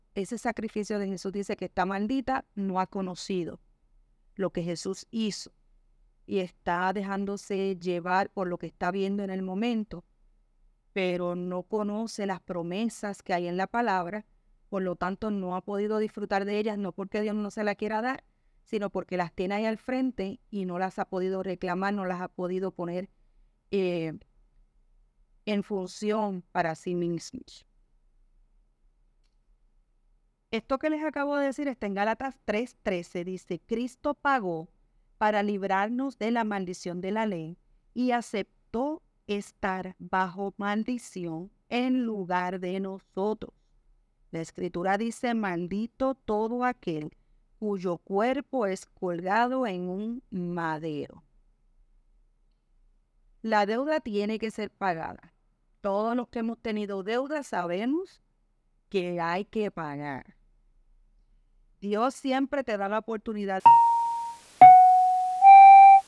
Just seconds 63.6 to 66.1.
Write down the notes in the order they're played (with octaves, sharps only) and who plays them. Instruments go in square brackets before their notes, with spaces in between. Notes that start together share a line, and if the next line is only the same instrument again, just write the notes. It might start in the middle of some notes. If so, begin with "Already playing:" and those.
[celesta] A#5
F#5
[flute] G5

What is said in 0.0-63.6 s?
ese sacrificio de Jesús dice que está maldita, no ha conocido lo que Jesús hizo y está dejándose llevar por lo que está viendo en el momento, pero no conoce las promesas que hay en la palabra, por lo tanto no ha podido disfrutar de ellas, no porque Dios no se la quiera dar, sino porque las tiene ahí al frente y no las ha podido reclamar, no las ha podido poner eh, en función para sí mismos. Esto que les acabo de decir está en Gálatas 3:13. Dice, Cristo pagó para librarnos de la maldición de la ley y aceptó estar bajo maldición en lugar de nosotros. La escritura dice, maldito todo aquel cuyo cuerpo es colgado en un madero. La deuda tiene que ser pagada. Todos los que hemos tenido deuda sabemos que hay que pagar. Dios siempre te da la oportunidad